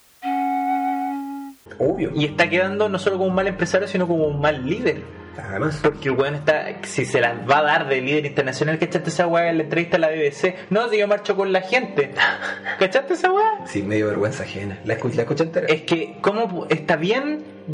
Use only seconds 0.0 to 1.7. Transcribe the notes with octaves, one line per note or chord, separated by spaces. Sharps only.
C#4 F#5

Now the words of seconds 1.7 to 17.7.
Obvio. Y está quedando no solo como un mal empresario, sino como un mal líder. Además, Porque el weón está, si se las va a dar de líder internacional, ¿cachaste esa weá en la entrevista a la BBC? No, si yo marcho con la gente. ¿Cachaste esa weá? sí, medio vergüenza ajena. ¿La, escu- la escuché entera? Es que, ¿cómo está bien?